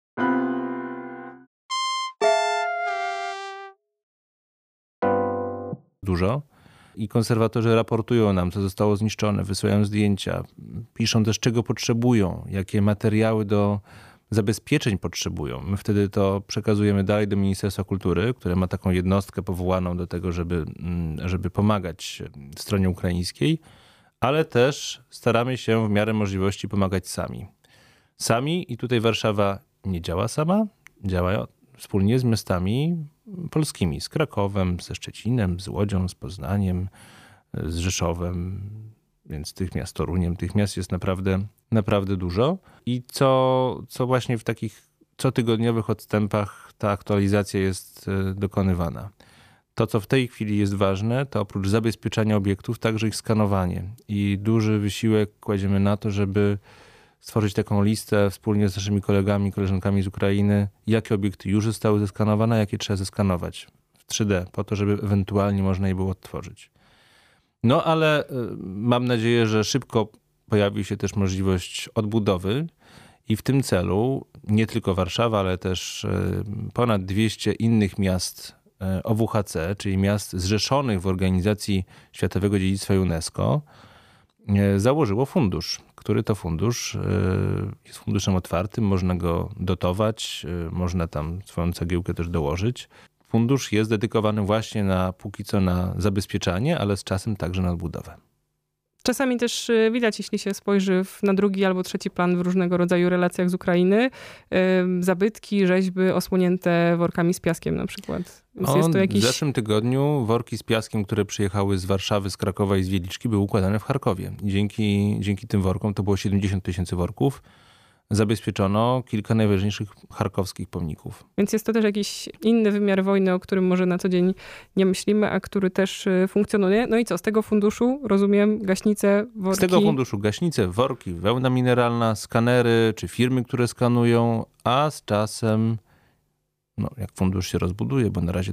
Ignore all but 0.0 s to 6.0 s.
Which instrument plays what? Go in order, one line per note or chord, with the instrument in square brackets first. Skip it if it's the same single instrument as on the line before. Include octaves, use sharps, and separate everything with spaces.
[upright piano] C2 B3 C4 F4 B5 F#6
[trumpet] C6
[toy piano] G#4 E5 [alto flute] F5 [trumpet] A5
[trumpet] G4
[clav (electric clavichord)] G2 G3 B3 C4 F4 B4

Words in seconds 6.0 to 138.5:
dużo i konserwatorzy raportują nam, co zostało zniszczone, wysyłają zdjęcia, piszą też, czego potrzebują, jakie materiały do zabezpieczeń potrzebują. My wtedy to przekazujemy dalej do Ministerstwa Kultury, które ma taką jednostkę powołaną do tego, żeby, mm, żeby pomagać stronie ukraińskiej, ale też staramy się w miarę możliwości pomagać sami. Sami i tutaj Warszawa nie działa sama, działa wspólnie z miastami polskimi, z Krakowem, ze Szczecinem, z Łodzią, z Poznaniem, z Rzeszowem, więc tych miast, Toruniem, tych miast jest naprawdę, naprawdę dużo. I co, co właśnie w takich cotygodniowych odstępach ta aktualizacja jest e, dokonywana. To, co w tej chwili jest ważne, to oprócz zabezpieczania obiektów, także ich skanowanie. I duży wysiłek kładziemy na to, żeby stworzyć taką listę wspólnie z naszymi kolegami, koleżankami z Ukrainy, jakie obiekty już zostały zeskanowane, jakie trzeba zeskanować w 3D, po to, żeby ewentualnie można je było odtworzyć. No ale y, mam nadzieję, że szybko pojawi się też możliwość odbudowy i w tym celu nie tylko Warszawa, ale też y, ponad 200 innych miast y, OWHC, czyli miast zrzeszonych w organizacji Światowego Dziedzictwa UNESCO, założyło fundusz, który to fundusz? Jest funduszem otwartym, można go dotować, można tam swoją cegiełkę też dołożyć. Fundusz jest dedykowany właśnie na póki co na zabezpieczanie, ale z czasem także na odbudowę. Czasami też y, widać, jeśli się spojrzy na drugi albo trzeci plan w różnego rodzaju relacjach z Ukrainy, zabytki, rzeźby osłonięte workami z piaskiem na przykład. Więc jakiś... W zeszłym tygodniu worki z piaskiem, które przyjechały z Warszawy, z Krakowa i z Wieliczki były układane w Charkowie. Dzięki, dzięki tym workom, to było 70 tysięcy worków, zabezpieczono kilka najważniejszych charkowskich pomników. Więc jest to też jakiś inny wymiar wojny, o którym może na co dzień nie myślimy, a który też y, funkcjonuje. No i co, z tego funduszu, rozumiem, gaśnice, worki? Z tego funduszu gaśnice, worki, wełna mineralna, skanery, czy firmy, które skanują, a z czasem, no jak fundusz się rozbuduje, bo na razie